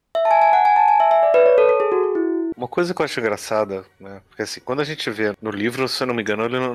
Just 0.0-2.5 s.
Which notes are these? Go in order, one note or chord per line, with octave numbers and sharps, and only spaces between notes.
E5
A5
G#5
G#5
F#5
G#5
A5
G#5
E5
E5
D5
B4
C#5
A4
A4
G#4
F#4
F#4
E4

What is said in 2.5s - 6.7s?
Uma coisa que eu acho engraçada, né? Porque assim, quando a gente vê no livro, se eu não me engano, ele não,